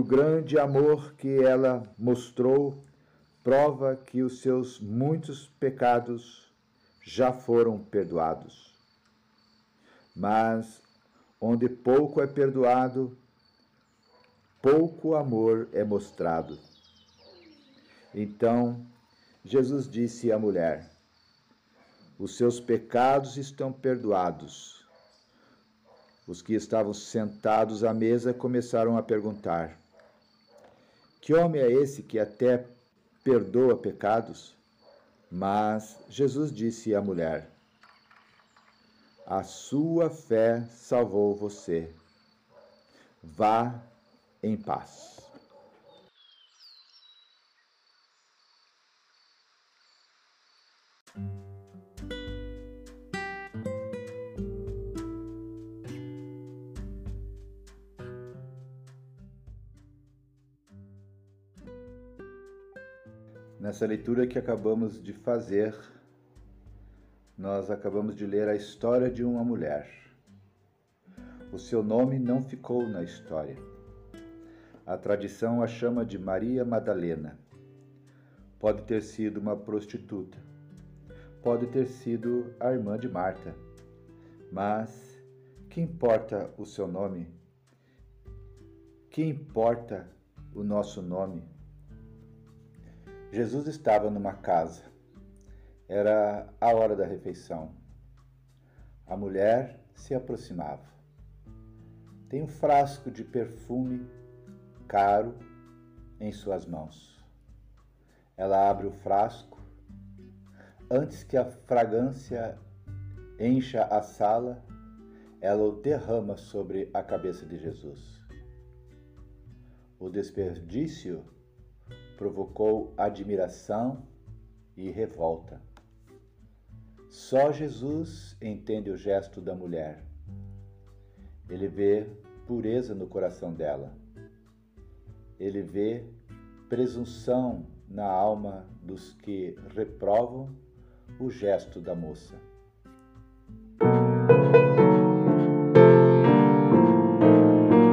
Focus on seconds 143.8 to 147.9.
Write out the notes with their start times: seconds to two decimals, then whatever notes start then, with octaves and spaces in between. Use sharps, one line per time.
143.81 B2 F#3 A#3 A4
144.29 C#3 F3 A3 B4
144.54 B4
144.77 D#3 F#3 A#3 A4
145.26 D3 F3 A3
145.75 C3 F3 A3 A4
146.24 D3 G3 A#3
146.71 A2 F3 A#3
147.21 A#2 F3 A3 D#4
147.70 A#2 F#3 A#3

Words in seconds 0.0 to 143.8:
grande amor que ela mostrou prova que os seus muitos pecados já foram perdoados. Mas onde pouco é perdoado, pouco amor é mostrado. Então Jesus disse à mulher: Os seus pecados estão perdoados. Os que estavam sentados à mesa começaram a perguntar: Que homem é esse que até perdoa pecados? Mas Jesus disse à mulher: a sua fé salvou você. Vá em paz. Nessa leitura que acabamos de fazer, nós acabamos de ler a história de uma mulher. O seu nome não ficou na história. A tradição a chama de Maria Madalena. Pode ter sido uma prostituta. Pode ter sido a irmã de Marta. Mas que importa o seu nome? Que importa o nosso nome? Jesus estava numa casa era a hora da refeição. A mulher se aproximava. Tem um frasco de perfume caro em suas mãos. Ela abre o frasco. Antes que a fragrância encha a sala, ela o derrama sobre a cabeça de Jesus. O desperdício provocou admiração e revolta. Só Jesus entende o gesto da mulher. Ele vê pureza no coração dela. Ele vê presunção na alma dos que reprovam o gesto da moça.